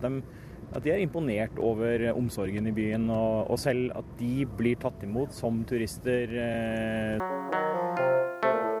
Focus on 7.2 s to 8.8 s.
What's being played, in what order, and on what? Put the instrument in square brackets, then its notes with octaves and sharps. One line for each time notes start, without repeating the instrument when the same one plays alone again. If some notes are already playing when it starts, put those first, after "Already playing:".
Already playing: [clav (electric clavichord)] F#3
[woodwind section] C#3
[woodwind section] D#3 [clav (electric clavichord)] F#3
[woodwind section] F3
[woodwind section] C3 [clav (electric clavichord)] F4
[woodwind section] C3 [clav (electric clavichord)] A3
[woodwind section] A#2
A2